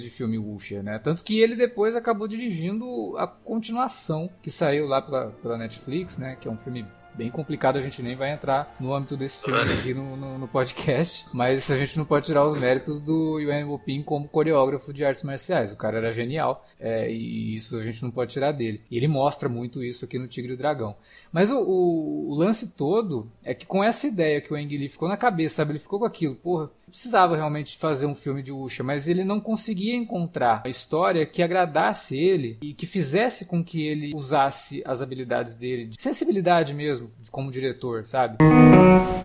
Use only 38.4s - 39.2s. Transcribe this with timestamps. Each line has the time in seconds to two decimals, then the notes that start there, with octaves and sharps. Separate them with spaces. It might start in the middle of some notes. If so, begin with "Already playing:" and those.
Already playing: D#3
38.51 B3
38.73 F#3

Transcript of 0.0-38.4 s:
de filme Wuxia, né? Tanto que ele depois acabou dirigindo a continuação que saiu lá pela, pela Netflix, né? Que é um filme bem complicado, a gente nem vai entrar no âmbito desse filme aqui no, no, no podcast, mas a gente não pode tirar os méritos do Yuan Wopin como coreógrafo de artes marciais. O cara era genial é, e isso a gente não pode tirar dele. E ele mostra muito isso aqui no Tigre e o Dragão. Mas o, o, o lance todo é que com essa ideia que o Ang Lee ficou na cabeça, sabe? Ele ficou com aquilo, porra, precisava realmente fazer um filme de Usha, mas ele não conseguia encontrar a história que agradasse ele e que fizesse com que ele usasse as habilidades dele, de sensibilidade mesmo, como diretor, sabe?